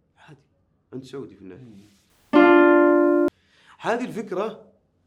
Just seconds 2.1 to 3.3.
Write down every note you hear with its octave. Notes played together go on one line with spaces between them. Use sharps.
D4 F4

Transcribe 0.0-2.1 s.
عادي أنت سعودي في النهاية.